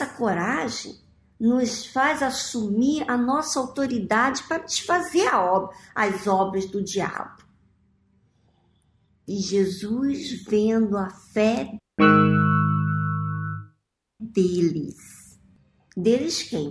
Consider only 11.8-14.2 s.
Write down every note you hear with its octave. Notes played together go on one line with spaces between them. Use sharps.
G#2 D#3 C#6 E6 F#6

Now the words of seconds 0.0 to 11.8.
coragem nos faz assumir a nossa autoridade para desfazer obra, as obras do diabo. E Jesus vendo a fé